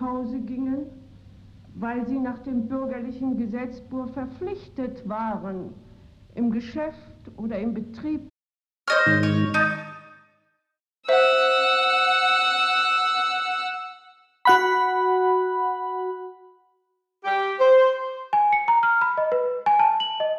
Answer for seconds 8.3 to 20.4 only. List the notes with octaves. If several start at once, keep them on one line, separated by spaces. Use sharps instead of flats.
C5 C#5 D#5 F6
G#2 D#3
C#5
D#4 A5 D#6
C5 E5 F#5 E6
F#4 F#5 B5
G4
C5
G#5
C#7
A#5
F6
B5
D#5
B4
G#5
A5
F#7
D#5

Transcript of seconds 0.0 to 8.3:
Hause gingen, weil sie nach dem bürgerlichen Gesetzbuch verpflichtet waren, im Geschäft oder im Betrieb